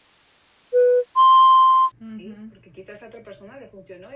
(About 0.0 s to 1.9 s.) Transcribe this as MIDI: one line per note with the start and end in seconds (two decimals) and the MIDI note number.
0.73 0.99 71
1.16 1.85 84